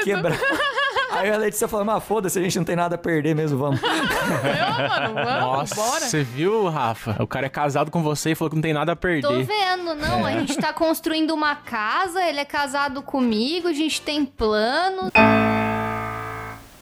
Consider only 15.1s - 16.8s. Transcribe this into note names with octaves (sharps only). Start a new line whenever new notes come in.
A1 A3 A5 D#7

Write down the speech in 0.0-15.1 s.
quebrar. Aí a Letícia falou: Mas foda-se, a gente não tem nada a perder mesmo, vamos. Eu, mano, vamos, Nossa, bora. você viu, Rafa? O cara é casado com você e falou que não tem nada a Tô perder. vendo, não. A gente tá construindo uma casa, ele é casado comigo, a gente tem planos.